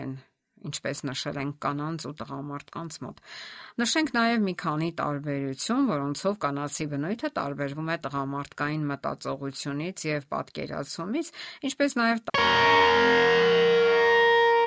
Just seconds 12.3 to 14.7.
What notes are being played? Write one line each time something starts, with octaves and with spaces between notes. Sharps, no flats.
A#4 C#5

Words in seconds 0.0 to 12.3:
են ինչպես նշել ենք կանանց ու տղամարդկանց մոտ։ Նշենք նաև մի քանի տարբերություն, որոնցով կանացի բնույթը տարբերվում է տղամարդկային մտածողությունից եւ պատկերացումից, ինչպես նաև